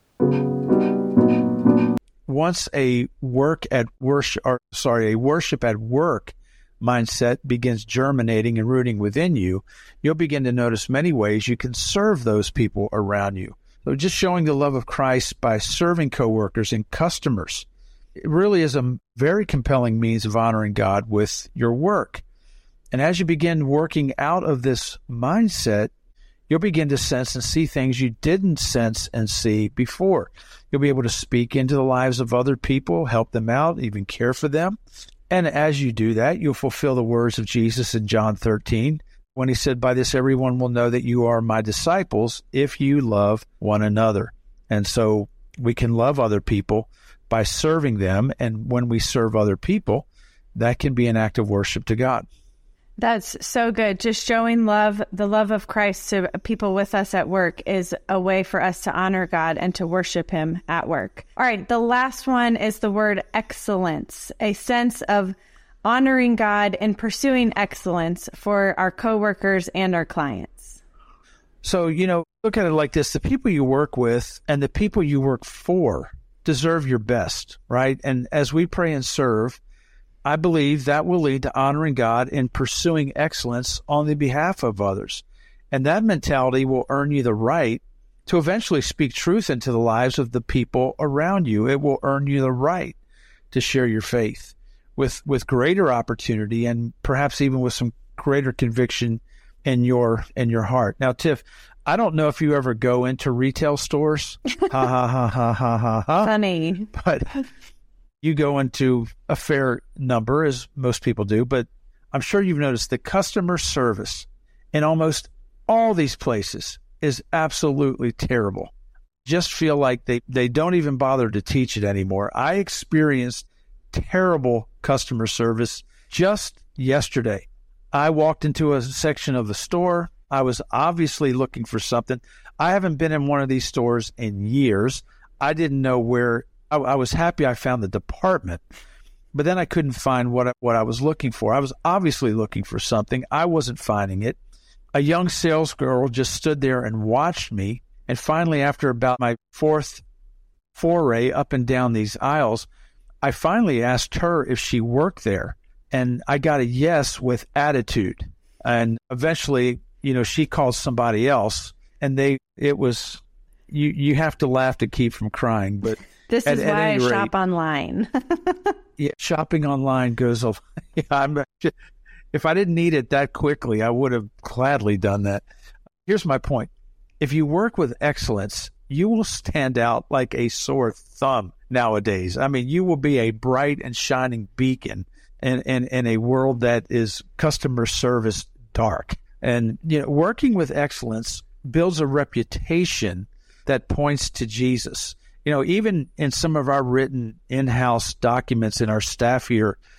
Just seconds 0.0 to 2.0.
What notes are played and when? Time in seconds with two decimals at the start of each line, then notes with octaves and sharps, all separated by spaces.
0.20 C#3 F#3 B3
0.68 G3 B3 D#4 F#4
1.17 A#2 F#3 B3 D#4 F#4
1.65 A#2 F#3 B3 D4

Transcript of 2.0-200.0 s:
once a work at worship, or sorry, a worship at work mindset begins germinating and rooting within you, you'll begin to notice many ways you can serve those people around you. So just showing the love of Christ by serving coworkers and customers it really is a very compelling means of honoring God with your work. And as you begin working out of this mindset, you'll begin to sense and see things you didn't sense and see before. You'll be able to speak into the lives of other people, help them out, even care for them. And as you do that, you'll fulfill the words of Jesus in John 13 when he said, By this everyone will know that you are my disciples if you love one another. And so we can love other people by serving them. And when we serve other people, that can be an act of worship to God. That's so good. Just showing love, the love of Christ to people with us at work is a way for us to honor God and to worship Him at work. All right. The last one is the word excellence, a sense of honoring God and pursuing excellence for our coworkers and our clients. So, you know, look at it like this. The people you work with and the people you work for deserve your best, right? And as we pray and serve, I believe that will lead to honoring God and pursuing excellence on the behalf of others. And that mentality will earn you the right to eventually speak truth into the lives of the people around you. It will earn you the right to share your faith with, with greater opportunity and perhaps even with some greater conviction in your, in your heart. Now, Tiff, I don't know if you ever go into retail stores. ha ha ha ha ha ha ha. Funny. But you go into a fair number, as most people do, but I'm sure you've noticed the customer service in almost all these places is absolutely terrible. Just feel like they, they don't even bother to teach it anymore. I experienced terrible customer service just yesterday. I walked into a section of the store. I was obviously looking for something. I haven't been in one of these stores in years. I didn't know where I, I was happy I found the department, but then I couldn't find what what I was looking for. I was obviously looking for something. I wasn't finding it. A young sales girl just stood there and watched me. And finally, after about my fourth foray up and down these aisles, I finally asked her if she worked there. And I got a yes with attitude. And eventually, you know, she calls somebody else and they, it was, you, you have to laugh to keep from crying, but this is why at I rate, shop online. yeah, shopping online goes. Yeah, I'm, if I didn't need it that quickly, I would have gladly done that. Here's my point: if you work with excellence, you will stand out like a sore thumb nowadays. I mean, you will be a bright and shining beacon in, in, in a world that is customer service dark. And you know, working with excellence builds a reputation that points to Jesus. You know, even in some of our written in-house documents in our staff here